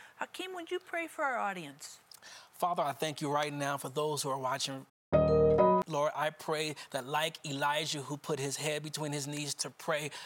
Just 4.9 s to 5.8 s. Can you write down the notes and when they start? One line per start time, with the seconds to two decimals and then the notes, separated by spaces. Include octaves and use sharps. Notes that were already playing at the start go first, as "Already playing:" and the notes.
5.13 D#1 D#5
5.28 A#4
5.58 F#3 D#5 B5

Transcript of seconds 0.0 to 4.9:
Hakeem, would you pray for our audience? Father, I thank you right now for those who are watching.